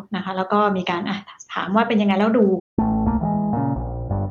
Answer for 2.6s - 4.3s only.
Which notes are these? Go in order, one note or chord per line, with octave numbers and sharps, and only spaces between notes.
A1 A3
D1 B1 A3 A#3
E3 F#3 G#3
A#2 C#3
A#1
G1 G2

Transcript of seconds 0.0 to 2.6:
นะคะ แล้วก็มีการอะถามว่าเป็นยังไงแล้วดู